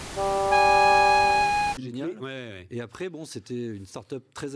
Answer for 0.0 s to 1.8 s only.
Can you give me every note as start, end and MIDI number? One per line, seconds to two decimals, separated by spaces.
0.17 1.48 55
0.51 1.71 80